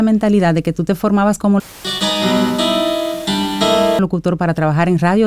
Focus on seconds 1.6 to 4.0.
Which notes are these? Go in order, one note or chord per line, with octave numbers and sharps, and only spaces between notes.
F#4 D5 D6
D#4 B4 D5 G#5 A#5
B2 F#3 G3
D#4 E4 D5
G3 D4 G4
A3 A#3 E4 D#5